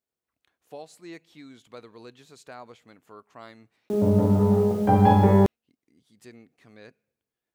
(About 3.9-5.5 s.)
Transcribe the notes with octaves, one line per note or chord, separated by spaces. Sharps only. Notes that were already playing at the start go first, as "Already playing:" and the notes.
Already playing: G#3 D#5
G2
G2
G#3
G#3
G#3
G2 G5
G2 G#5
G3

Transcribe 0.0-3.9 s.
falsely accused by the religious establishment for a crime